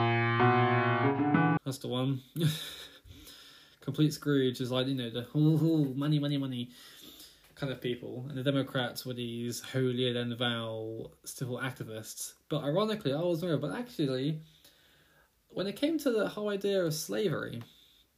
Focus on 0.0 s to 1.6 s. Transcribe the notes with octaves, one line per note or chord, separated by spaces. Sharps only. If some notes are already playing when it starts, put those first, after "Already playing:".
Already playing: A#2
B2
C#3
D3
E3